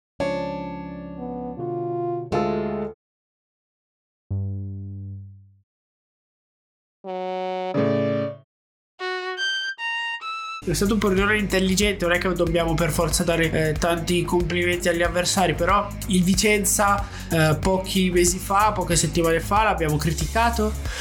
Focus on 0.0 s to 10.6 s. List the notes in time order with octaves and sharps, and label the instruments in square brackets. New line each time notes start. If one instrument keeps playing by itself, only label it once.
[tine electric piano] C#2 F3 C#4 [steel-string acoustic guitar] D4 [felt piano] C#5
[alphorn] B3
[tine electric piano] B2 D3 F#4 [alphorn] F4
[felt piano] D2 F4 A4 [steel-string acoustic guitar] G#3 [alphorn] A3 [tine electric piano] F#4 D#5 F5
[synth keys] G2
[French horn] F#3
[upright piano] A2 C#3 [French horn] D5
[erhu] F#4
G6
A#5
E6